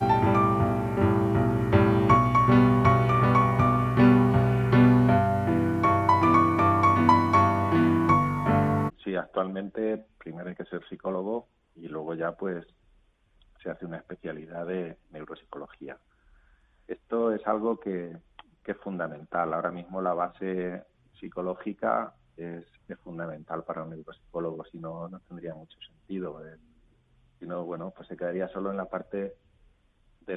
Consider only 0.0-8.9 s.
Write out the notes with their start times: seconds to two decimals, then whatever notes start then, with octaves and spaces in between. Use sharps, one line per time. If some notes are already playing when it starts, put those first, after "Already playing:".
Already playing: B1 A2 G3 G5
0.09 A5
0.22 A2 G3
0.35 D6
0.60 B1
0.97 A2 G3
1.35 B1
1.72 A2 G3
2.09 B1 C#6
2.35 C#6
2.48 B2 G3 B3
2.85 B1 C#6
3.09 D6
3.21 B2 G3 B3
3.35 C#6
3.59 B1 D6
3.97 B2 G3 B3
4.34 B1
4.72 B2 G3 B3
5.09 G2
5.47 E3 B3
5.83 G2 C#6
6.09 B5
6.21 E3 B3 D6
6.34 C#6
6.58 G2 D6
6.83 C#6
6.96 E3 B3
7.09 B5
7.33 G2 C#6
7.72 E3 B3
8.09 G1 C#6
8.46 G2 D3 A3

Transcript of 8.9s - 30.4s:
sí, actualmente primero hay que ser psicólogo y luego ya pues se hace una especialidad de neuropsicología. Esto es algo que, es fundamental. Ahora mismo la base psicológica es, fundamental para un neuropsicólogo, si no, no tendría mucho sentido. Eh, si no, bueno, pues se quedaría solo en la parte de